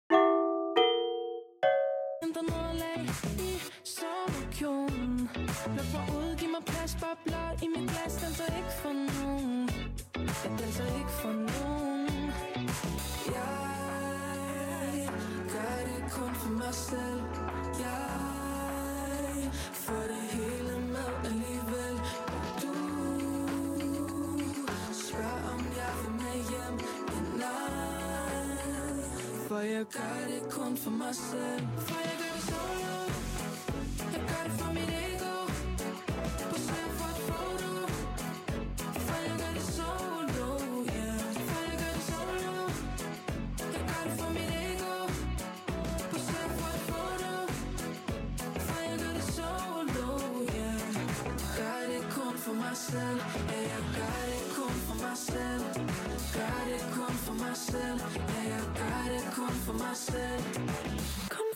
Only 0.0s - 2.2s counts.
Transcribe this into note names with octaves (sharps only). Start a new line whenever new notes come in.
E4 G4 E5 F#5 D6
F4 A4 A#4 F#5 G7
C#5 D#5 F#5